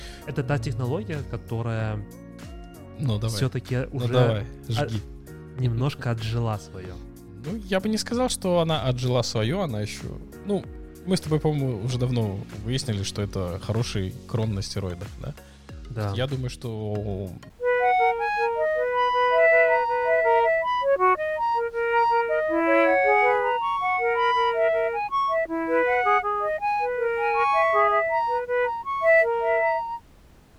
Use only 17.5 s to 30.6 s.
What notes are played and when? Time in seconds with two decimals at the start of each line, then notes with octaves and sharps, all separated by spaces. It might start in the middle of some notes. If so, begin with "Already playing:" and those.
17.62 B4
17.81 F#5
17.99 A#4
18.18 G#5
18.37 A#4
18.56 D#5
18.75 B4
18.93 B5
19.12 B4
19.31 E5
19.49 B4
19.68 A#5
19.87 B4
20.05 E5
20.24 A#4
20.43 E5
20.62 B5
20.81 C#5
20.99 F#4
21.17 D#5
21.36 A#5
21.55 A#4
21.74 A#4
21.92 A#5
22.10 A#4
22.30 D#5
22.49 E4
22.67 C#5
22.86 F#5
23.04 G#4
23.23 B4
23.41 A#5
23.61 C#6
23.80 F#5
23.99 A#4
24.16 B5
24.36 A#4
24.54 E5
24.73 A#4
24.91 G#5
25.10 C#6
25.29 E5
25.47 E4
25.67 B4
25.85 F#5
26.04 G#4
26.22 G#4
26.41 D#5
26.60 G#5
26.79 B4
26.98 A#4
27.16 G#5
27.35 C#6
27.53 E5
27.72 G#4
27.91 E5
28.10 A#5
28.28 B4
28.47 B4
28.66 A#5
28.85 C#6
29.03 E5
29.21 A#4
29.41 E5
29.60 A#5